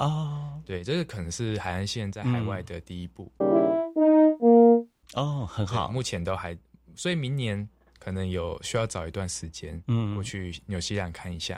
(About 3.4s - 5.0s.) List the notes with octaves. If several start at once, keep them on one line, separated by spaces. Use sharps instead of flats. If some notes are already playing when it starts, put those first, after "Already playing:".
Already playing: D#2 C#3 G3
E4
D#4
A#3